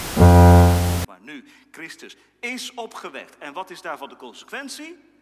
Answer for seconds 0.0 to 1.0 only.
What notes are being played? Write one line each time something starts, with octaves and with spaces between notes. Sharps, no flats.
F2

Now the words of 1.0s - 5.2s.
Maar nu, Christus is opgewekt. En wat is daarvan de consequentie?